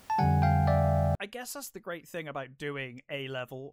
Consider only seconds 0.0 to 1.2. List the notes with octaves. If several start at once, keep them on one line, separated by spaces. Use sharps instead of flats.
A5
F2 D3 G3 F#5 G#5
F5 G5
D5 E5